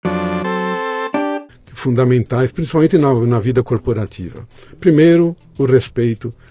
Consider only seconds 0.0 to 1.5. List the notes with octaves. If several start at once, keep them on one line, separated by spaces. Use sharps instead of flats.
F2 F#3 D4
C4 A4
D4 G4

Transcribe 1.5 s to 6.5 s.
fundamentais, principalmente na, na vida corporativa. Primeiro, o respeito